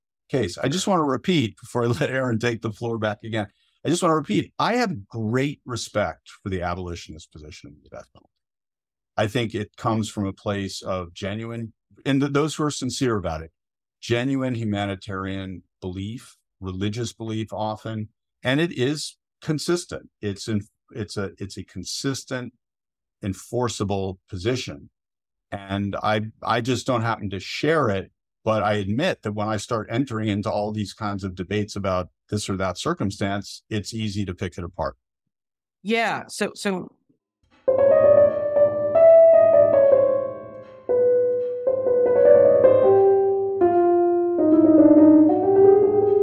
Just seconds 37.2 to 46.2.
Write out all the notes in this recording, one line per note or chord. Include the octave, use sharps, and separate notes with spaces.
C5
C#5
D#5
D5
D5
D5
E5
D#5
D5
C#5
C5
B4
C5
B4
B4
C#5
D5
C#5
D#5
C5
G4
F4
D#4
E4
D#4
D4
D#4
F#4
G4
G4
G#4
G4
G#4
G4
G#4